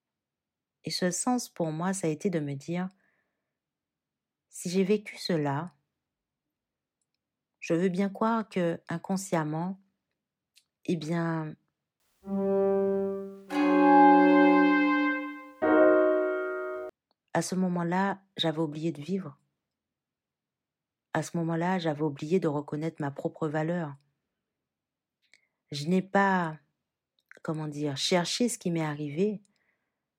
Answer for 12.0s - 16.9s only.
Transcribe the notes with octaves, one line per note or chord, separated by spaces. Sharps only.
G3
F#3 D4 G#4 C5 C#5 G#5
D#4 F#4 A#4 C5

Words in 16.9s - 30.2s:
à ce moment-là, j'avais oublié de vivre. À ce moment-là, j'avais oublié de reconnaître ma propre valeur. Je n'ai pas, comment dire, cherché ce qui m'est arrivé,